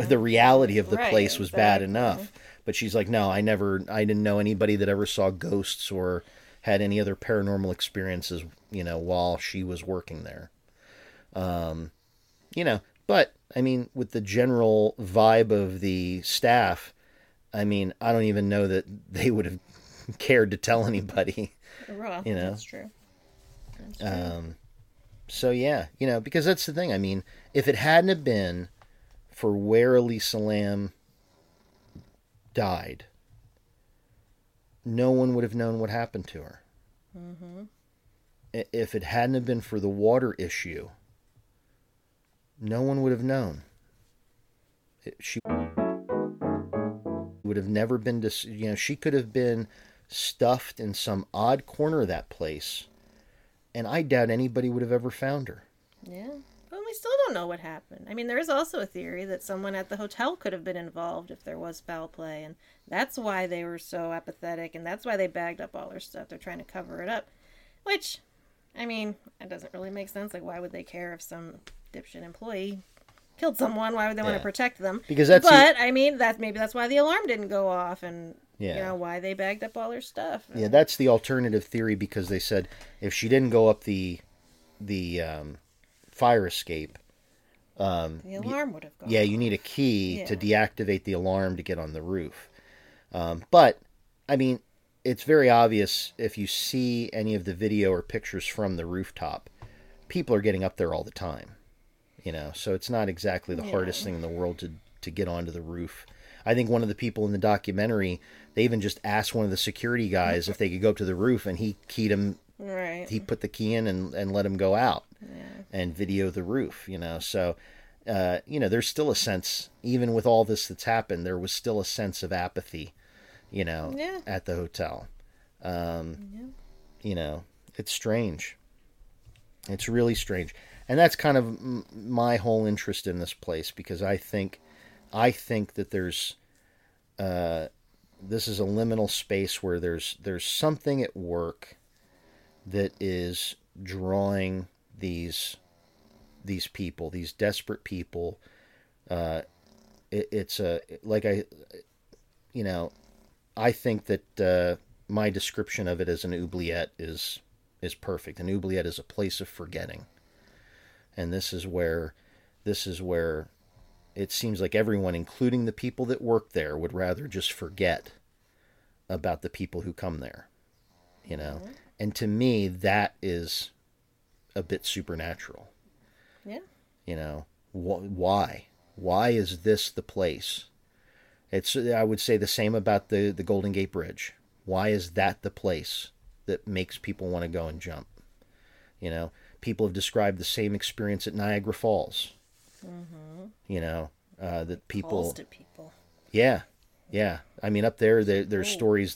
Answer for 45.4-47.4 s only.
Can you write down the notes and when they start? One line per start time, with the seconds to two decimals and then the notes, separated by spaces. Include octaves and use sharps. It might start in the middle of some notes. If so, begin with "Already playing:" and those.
45.45 E2 D#3 A3
45.77 F#3 C#4 E4 A4 E5
46.09 D#3 G#3 B3 F#4 B4
46.41 F#2 D#3 A3 C#4 G#4
46.73 A2 G#3 D#4 G#4 C#5
47.05 F#2 E3 A3 E4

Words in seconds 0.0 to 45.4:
the, the reality of the Right, place was bad enough. But she's like, no, I never, I didn't know anybody that ever saw ghosts or had any other paranormal experiences. You know, while she was working there. Um, you know, but I mean, with the general vibe of the staff, I mean, I don't even know that they would have cared to tell anybody. You know. That's true. Um, so yeah, you know, because that's the thing. I mean, if it hadn't have been for where Elisa Lam died, no one would have known what happened to her. Mm-hmm. If it hadn't have been for the water issue, no one would have known. She